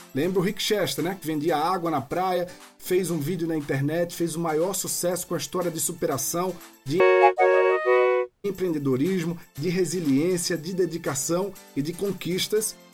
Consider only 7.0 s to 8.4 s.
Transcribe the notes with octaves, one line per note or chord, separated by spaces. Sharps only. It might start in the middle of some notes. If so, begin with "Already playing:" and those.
Already playing: F#4 A#4 C#5
F5 G#5
F#4 A#4 C#5 D#5 F#5
D#5
C#5
D#5
F#4 B4